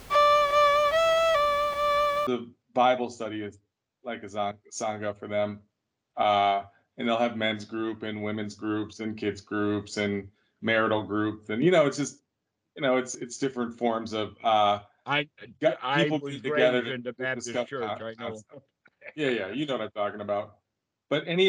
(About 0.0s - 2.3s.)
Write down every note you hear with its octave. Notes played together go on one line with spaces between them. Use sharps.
D5
D5
E5
D5
D5